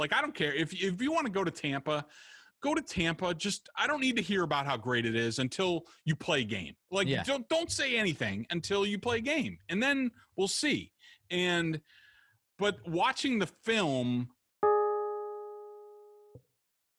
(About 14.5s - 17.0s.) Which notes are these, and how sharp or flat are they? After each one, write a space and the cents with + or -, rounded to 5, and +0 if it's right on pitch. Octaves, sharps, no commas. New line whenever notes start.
G#4 +5 D5 +25